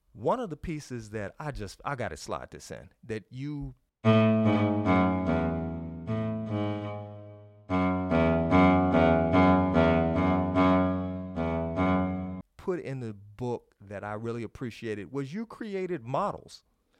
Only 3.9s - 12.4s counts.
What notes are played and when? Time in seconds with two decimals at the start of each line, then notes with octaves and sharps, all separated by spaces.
4.05 A2
4.45 G#2
4.86 F#2
5.27 E2
6.08 A2
6.48 G#2
7.70 F#2
8.11 E2
8.51 F#2
8.93 E2
9.33 F#2
9.74 E2
10.15 F#2
10.56 F#2
11.37 E2
11.77 F#2